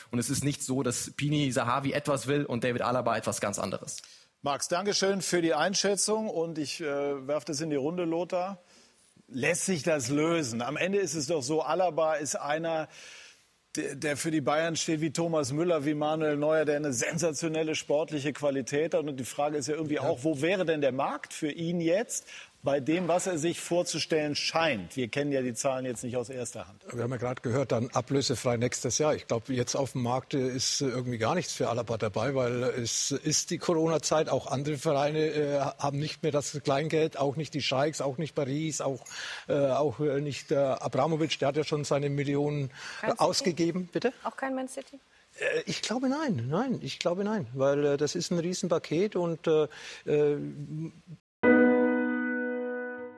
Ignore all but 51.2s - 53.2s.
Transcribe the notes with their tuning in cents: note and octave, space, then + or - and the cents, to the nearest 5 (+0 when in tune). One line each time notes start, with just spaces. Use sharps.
B3 +0 D#4 -10 B4 +0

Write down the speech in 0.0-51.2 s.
Und es ist nicht so, dass Pini Sahavi etwas will und David Alaba etwas ganz anderes. Max, Dankeschön für die Einschätzung und ich äh, werfe das in die Runde, Lothar. Lässt sich das lösen? Am Ende ist es doch so, Alaba ist einer, der für die Bayern steht, wie Thomas Müller, wie Manuel Neuer, der eine sensationelle sportliche Qualität hat. Und die Frage ist ja irgendwie auch, wo wäre denn der Markt für ihn jetzt? Bei dem, was er sich vorzustellen scheint. Wir kennen ja die Zahlen jetzt nicht aus erster Hand. Wir haben ja gerade gehört, dann ablösefrei nächstes Jahr. Ich glaube, jetzt auf dem Markt ist irgendwie gar nichts für Alaba dabei, weil es ist die Corona-Zeit. Auch andere Vereine äh, haben nicht mehr das Kleingeld, auch nicht die Scheiks, auch nicht Paris, auch, äh, auch nicht der Abramovic. Der hat ja schon seine Millionen kein ausgegeben. City? Bitte? Auch kein Man City? Äh, ich glaube nein, nein, ich glaube nein, weil äh, das ist ein Riesenpaket und äh, äh